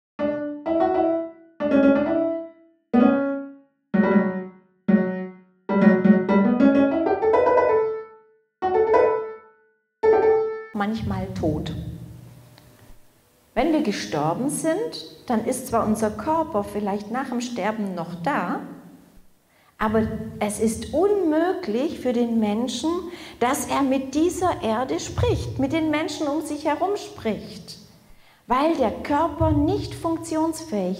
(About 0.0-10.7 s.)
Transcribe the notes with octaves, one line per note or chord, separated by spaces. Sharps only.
D4
E4
F#4
E4
D4
C#4
C#4
D4
E4
B3
C#4
F#3
G3
F#3
F#3
G3
F#3
F#3
G3
B3
C#4
C#4
E4
G4
A4
B4
B4
B4
A4
F#4
A4
A4
B4
A4
A4
G4
A4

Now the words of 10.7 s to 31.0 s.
manchmal tot. Wenn wir gestorben sind, dann ist zwar unser Körper vielleicht nach dem Sterben noch da, aber es ist unmöglich für den Menschen, dass er mit dieser Erde spricht, mit den Menschen um sich herum spricht, weil der Körper nicht funktionsfähig